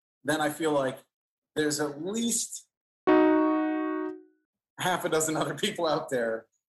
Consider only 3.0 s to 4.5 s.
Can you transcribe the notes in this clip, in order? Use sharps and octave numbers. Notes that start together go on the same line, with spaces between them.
D#4 F#4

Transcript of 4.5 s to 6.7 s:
half a dozen other people out there